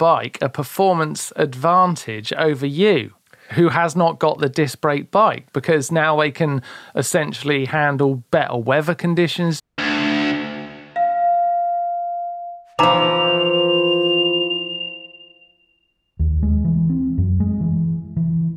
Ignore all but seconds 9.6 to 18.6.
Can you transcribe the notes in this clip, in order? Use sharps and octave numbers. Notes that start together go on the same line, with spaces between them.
D2
F5
E3 F3 D#4 A#5 D6 F7
D#2
G#3
E3
C4
F#2
G#3
E3
E3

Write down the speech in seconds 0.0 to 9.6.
bike a performance advantage over you who has not got the disc brake bike because now they can essentially handle better weather conditions